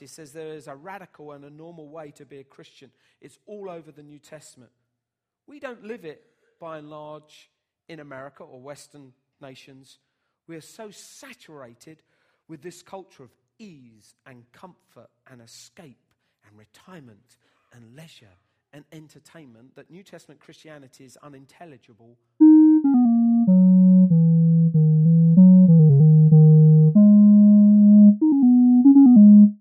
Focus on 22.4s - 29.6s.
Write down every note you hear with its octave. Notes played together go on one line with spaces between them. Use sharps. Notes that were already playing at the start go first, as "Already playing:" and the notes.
Already playing: D#4
C#4
B3
A#3
F#3
E3
D#3
E3
F#3
E3
D#3
C#3
D#3
D#3
G#3
D#4
C#4
B3
C#4
C#4
B3
G#3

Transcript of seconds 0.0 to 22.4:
He says there is a radical and a normal way to be a Christian. It's all over the New Testament. We don't live it by and large in America or Western nations. We are so saturated with this culture of ease and comfort and escape and retirement and leisure and entertainment that New Testament Christianity is unintelligible